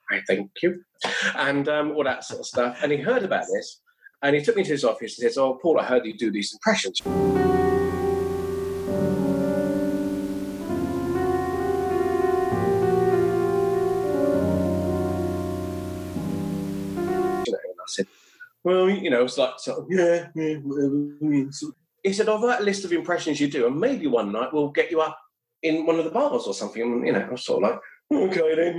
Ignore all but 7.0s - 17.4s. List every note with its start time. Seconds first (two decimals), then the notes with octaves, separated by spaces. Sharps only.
7.05 F2 D3 F#3 G4
7.35 F#4
7.66 G4
7.77 F#4
7.88 G4
8.87 G2 D3 F#3 D4
9.18 C#4
9.41 D4
9.48 C#4
10.61 E4
10.69 F2 C#3 F3 F4
11.06 F4
11.15 F#4
11.53 G4
11.60 F#4
11.81 F#4
11.91 F4
12.21 F#4
12.51 A#2 F3 G4
12.82 F#4
13.04 F#4
13.12 F4
13.42 G4
13.73 F#4
14.04 D4
14.12 C#4
14.20 D4
14.33 F#2 D#3 F#3 D#4
14.64 F4
14.87 F#4
14.95 F4
16.16 G2 E3
16.97 F4
17.08 F#4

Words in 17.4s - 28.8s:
you know. And I said, Well, you know, it's like, sort of, yeah, yeah, whatever. He said, I'll write a list of impressions you do, and maybe one night we'll get you up in one of the bars or something. You know, I was sort of like, okay, then,